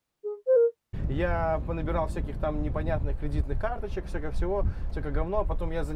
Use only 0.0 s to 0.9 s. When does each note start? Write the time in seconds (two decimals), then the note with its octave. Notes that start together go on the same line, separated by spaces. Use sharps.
0.24 G#4
0.47 C5
0.55 A#4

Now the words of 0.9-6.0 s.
я понабирал всяких там непонятных кредитных карточек, всякого всего, всякое говно, а потом я за